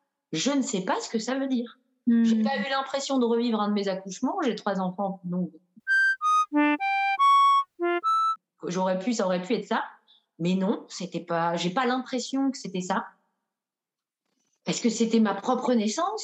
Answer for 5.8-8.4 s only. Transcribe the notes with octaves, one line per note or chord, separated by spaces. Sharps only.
G6
D#6
D4
G5
C#6
F4
E6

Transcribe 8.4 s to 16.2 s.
j'aurais pu, ça aurait pu être ça. Mais non, c'était pas, j'ai pas l'impression que c'était ça. Est-ce que c'était ma propre naissance?